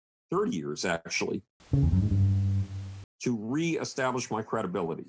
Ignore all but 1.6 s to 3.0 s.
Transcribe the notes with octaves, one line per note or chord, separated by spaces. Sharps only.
C#3
E2
F#2
G#2
G2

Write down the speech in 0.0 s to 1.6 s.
30 years actually,